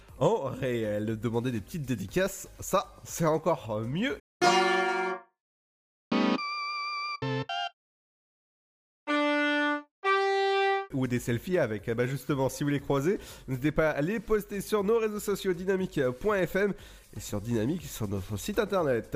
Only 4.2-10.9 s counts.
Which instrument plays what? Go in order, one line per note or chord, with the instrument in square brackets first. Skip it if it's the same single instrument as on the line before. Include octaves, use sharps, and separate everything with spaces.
[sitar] F#3 A#3 F4
[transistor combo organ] G3 A3 B3 C#4 D#4
D6
C3 A4
F5 G5
[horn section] D4
G4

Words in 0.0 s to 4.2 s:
en réel. Demander des petites dédicaces, ça c'est encore mieux.